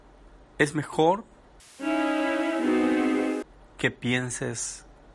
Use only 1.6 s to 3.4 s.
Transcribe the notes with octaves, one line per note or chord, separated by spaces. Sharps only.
C#4 D#4 E4
B3 C4 D#4 F#4 G#4